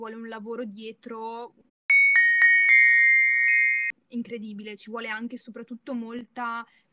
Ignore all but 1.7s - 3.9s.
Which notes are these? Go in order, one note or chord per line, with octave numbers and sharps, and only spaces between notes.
C#7
A#6
A#6
C7
D#7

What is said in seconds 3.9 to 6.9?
incredibile, ci vuole anche e soprattutto molta